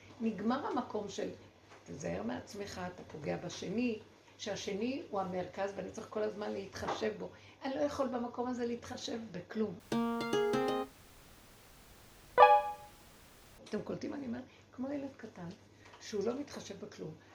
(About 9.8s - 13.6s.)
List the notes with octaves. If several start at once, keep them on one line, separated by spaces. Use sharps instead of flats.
A#3
F5
G#4
C4
D#5
B4 D5 G#5